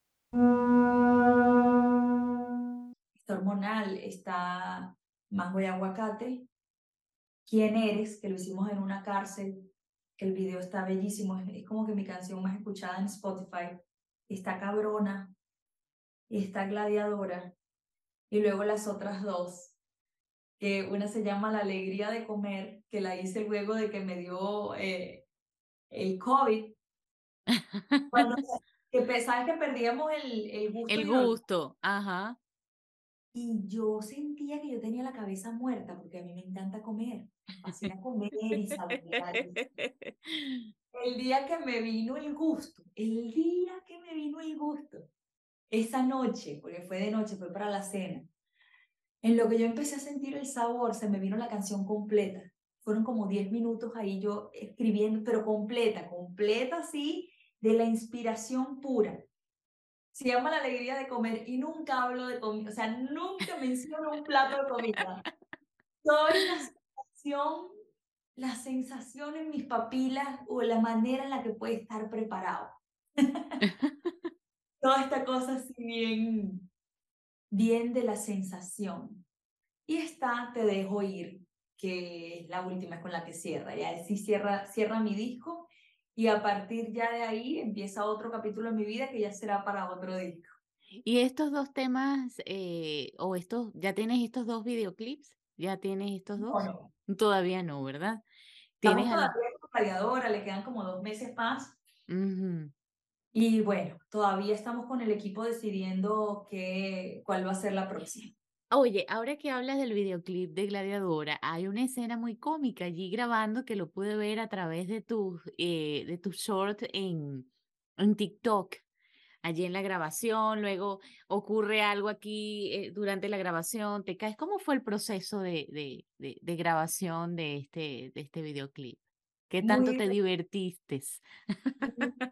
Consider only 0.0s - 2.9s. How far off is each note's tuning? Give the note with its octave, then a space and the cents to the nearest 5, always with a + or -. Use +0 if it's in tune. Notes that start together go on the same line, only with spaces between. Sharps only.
B3 -20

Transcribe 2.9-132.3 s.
Está hormonal, está mango y aguacate. ¿Quién eres? Que lo hicimos en una cárcel, que el video está bellísimo. Es, es como que mi canción más escuchada en Spotify. Está cabrona, está gladiadora. Y luego las otras dos, que una se llama La Alegría de Comer, que la hice luego de que me dio eh, el COVID. Cuando, que sabes que perdíamos el, el gusto. El gusto, ajá. Y yo sentía que yo tenía la cabeza muerta, porque a mí me encanta comer, me fascina comer y saborear. El día que me vino el gusto, el día que me vino el gusto, esa noche, porque fue de noche, fue para la cena, en lo que yo empecé a sentir el sabor, se me vino la canción completa. Fueron como 10 minutos ahí yo escribiendo, pero completa, completa así, de la inspiración pura. Se llama La alegría de comer y nunca hablo de comida, o sea, nunca menciono un plato de comida. Toda la sensación, la sensación en mis papilas o la manera en la que puede estar preparado. Toda esta cosa así bien, bien de la sensación. Y está Te dejo ir, que es la última, es con la que cierra. Ya sí cierra, cierra mi disco y a partir ya de ahí empieza otro capítulo en mi vida que ya será para otro disco. ¿Y estos dos temas, eh, o estos, ya tienes estos dos videoclips? ¿Ya tienes estos dos? Todavía no, ¿verdad? ¿Tienes todavía le quedan como dos meses más. Y bueno, todavía estamos con el equipo decidiendo qué, cuál va a ser la próxima. Oye, ahora que hablas del videoclip de Gladiadora, hay una escena muy cómica allí grabando que lo pude ver a través de tu, eh, de tu short en, en TikTok. Allí en la grabación, luego ocurre algo aquí eh, durante la grabación, te caes. ¿Cómo fue el proceso de, de, de, de grabación de este, de este videoclip? ¿Qué tanto te divertiste?